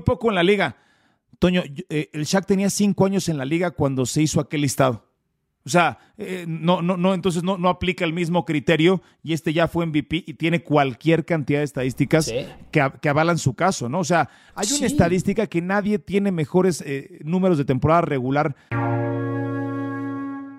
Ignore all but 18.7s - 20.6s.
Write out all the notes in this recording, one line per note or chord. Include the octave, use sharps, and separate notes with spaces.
A#2 C#4